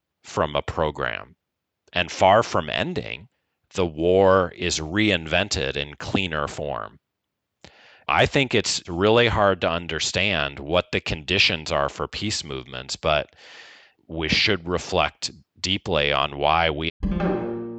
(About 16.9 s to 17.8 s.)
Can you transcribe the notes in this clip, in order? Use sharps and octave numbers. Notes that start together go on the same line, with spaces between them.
G3
F3
G3
A#2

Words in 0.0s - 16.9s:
from a program. And far from ending, the war is reinvented in cleaner form. I think it's really hard to understand what the conditions are for peace movements, but we should reflect deeply on why we